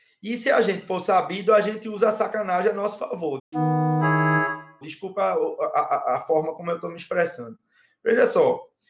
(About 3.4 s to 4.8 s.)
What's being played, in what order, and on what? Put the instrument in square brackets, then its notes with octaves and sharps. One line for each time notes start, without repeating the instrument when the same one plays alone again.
[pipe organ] D#3 [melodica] B3
[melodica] E4 G#4 C#5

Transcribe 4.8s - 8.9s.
Desculpa a, a, a forma como eu estou me expressando. Veja só,